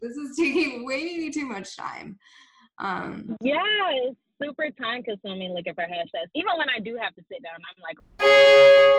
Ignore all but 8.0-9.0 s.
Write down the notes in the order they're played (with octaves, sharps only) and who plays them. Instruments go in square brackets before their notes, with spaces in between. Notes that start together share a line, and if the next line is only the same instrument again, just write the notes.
[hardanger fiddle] G#4 C#5